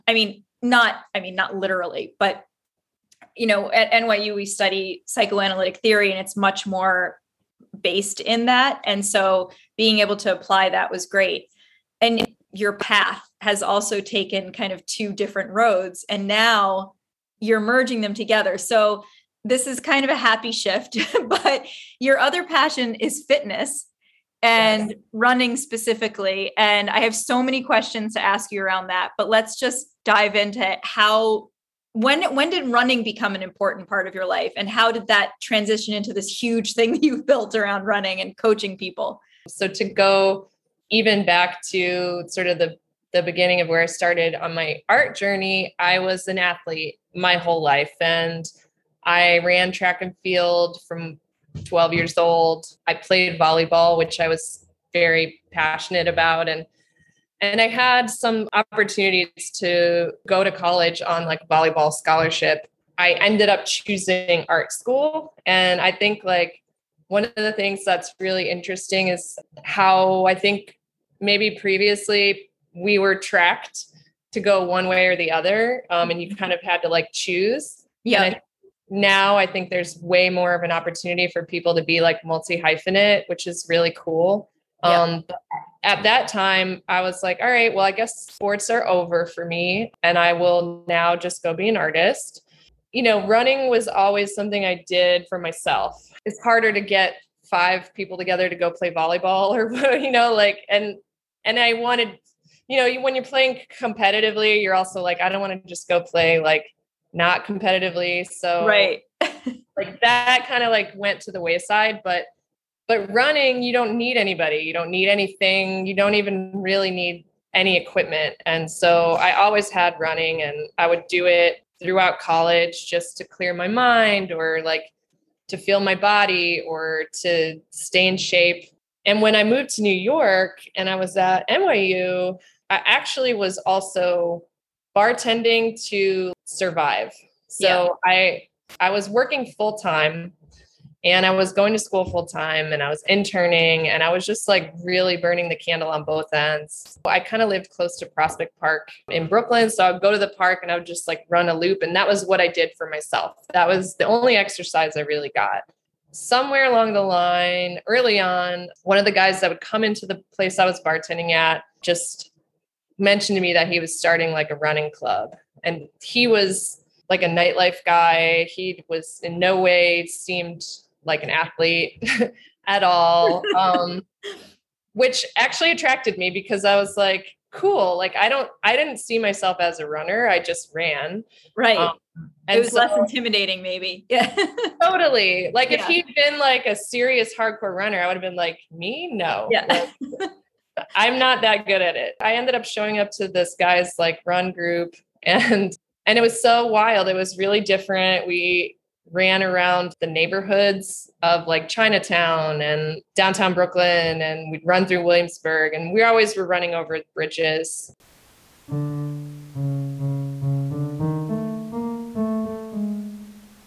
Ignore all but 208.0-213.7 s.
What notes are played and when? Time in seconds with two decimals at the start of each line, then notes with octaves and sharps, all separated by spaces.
208.69 D3
209.55 C#3
209.99 C#3
210.42 C#3
210.71 D3
211.00 D#3
211.28 A3
211.72 A#3
212.15 A3
212.44 A3
212.72 G#3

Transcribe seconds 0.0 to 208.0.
I mean, not I mean not literally, but you know, at NYU we study psychoanalytic theory and it's much more based in that and so being able to apply that was great. And your path has also taken kind of two different roads and now you're merging them together. So this is kind of a happy shift, but your other passion is fitness and yes. running specifically. And I have so many questions to ask you around that, but let's just dive into how when when did running become an important part of your life and how did that transition into this huge thing that you've built around running and coaching people? So to go even back to sort of the the beginning of where I started on my art journey, I was an athlete my whole life and I ran track and field from 12 years old. I played volleyball, which I was very passionate about and and I had some opportunities to go to college on like volleyball scholarship. I ended up choosing art school and I think like one of the things that's really interesting is how I think maybe previously we were tracked to go one way or the other um, and you kind of had to like choose. Yeah now I think there's way more of an opportunity for people to be like multi hyphenate, which is really cool. Yeah. Um, at that time, I was like, all right, well, I guess sports are over for me, and I will now just go be an artist. You know, running was always something I did for myself. It's harder to get five people together to go play volleyball or you know like and and I wanted you know when you're playing competitively you're also like I don't want to just go play like not competitively. So right. like that kind of like went to the wayside. But but running, you don't need anybody. You don't need anything. You don't even really need any equipment. And so I always had running and I would do it throughout college just to clear my mind or like to feel my body or to stay in shape. And when I moved to New York and I was at NYU, I actually was also bartending to survive. So yeah. I I was working full time and I was going to school full time and I was interning and I was just like really burning the candle on both ends. I kind of lived close to Prospect Park in Brooklyn. So I would go to the park and I would just like run a loop. And that was what I did for myself. That was the only exercise I really got. Somewhere along the line, early on, one of the guys that would come into the place I was bartending at just mentioned to me that he was starting like a running club and he was like a nightlife guy. He was in no way seemed like an athlete at all um, which actually attracted me because i was like cool like i don't i didn't see myself as a runner i just ran. Right. Um, it was so, less intimidating maybe. Yeah. Totally. Like yeah. if he'd been like a serious hardcore runner i would have been like me? No. Yeah. Like, I'm not that good at it. I ended up showing up to this guy's like run group and and it was so wild. It was really different. We ran around the neighborhoods of like Chinatown and downtown Brooklyn and we'd run through Williamsburg and we always were running over bridges.